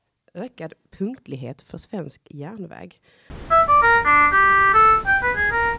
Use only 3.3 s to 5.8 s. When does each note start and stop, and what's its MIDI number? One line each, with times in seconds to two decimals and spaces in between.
3.51 3.62 76
3.69 3.82 74
3.83 3.99 70
4.05 4.27 62
4.32 4.74 67
4.74 4.96 69
5.07 5.18 79
5.23 5.32 71
5.36 5.49 68
5.52 5.72 70